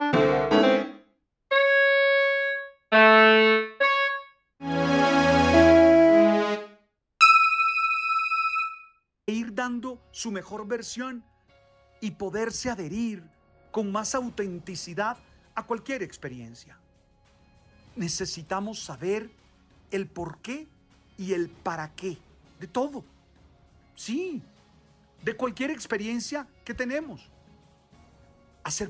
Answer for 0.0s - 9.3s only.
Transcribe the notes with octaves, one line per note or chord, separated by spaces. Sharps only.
D4
C2 D3 C4
A#4 F#5
G#3 A3 B3 C#4 D#4 E4 A4
C4
C#5
A3
C#5
E2 C#4 G#5
E4
G#3
E6 D#7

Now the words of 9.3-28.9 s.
ir dando su mejor versión y poderse adherir con más autenticidad a cualquier experiencia. Necesitamos saber el por qué y el para qué de todo. Sí, de cualquier experiencia que tenemos. Hacer